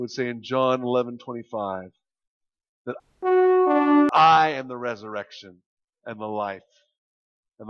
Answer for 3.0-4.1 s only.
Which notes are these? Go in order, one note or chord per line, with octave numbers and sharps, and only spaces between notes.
F#4
D4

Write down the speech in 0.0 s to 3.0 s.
would say in John 11:25 that